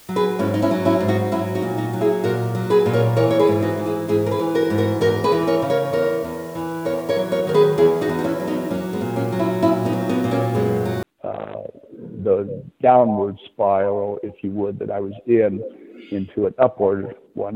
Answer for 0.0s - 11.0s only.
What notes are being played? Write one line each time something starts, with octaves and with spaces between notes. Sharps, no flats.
F#3
G#4 B4
G#2 C#4 E4
D#4
C#4 E4
F#3
C#4 E4
G#2
D#4 F#4
F#3 C#4 E4
D#4 F#4
A#2
D#4 F#4
F#3
E4 G#4
A#2 F#4 A#4
F#3
G#4 B4
A#2
A#4 C#5
E3 A#4 C#5
C#5
G#4 B4
G#2
D#4 F#4
E3
E4 G#4
G#2 E4 G#4
A#4
G#4 B4
E3
F#4 A#4
G#2
F#4 A#4
E2 F#4 A#4
G#4 B4
E3
A#4 C#5
C#3
A#4 C#5
E2 A#4 C#5
E2
E3
E2 A#4 C#5
A#4 C#5
F#3
A#4 C#5
D#3 A#4
G#4 B4
E2 E4 G#4
D#4 F#4
E2
F#4
C#4 E4
F#3
B3 D#4
F#3 A#3 C#4
G#3 B3
A#2
A#3 C#4
F#3
C#4 E4
A#2 C#4 E4
B3 D#4
F#3
B3 D#4
A#2
A#3 C#4
F#2 G#3 B3
F#3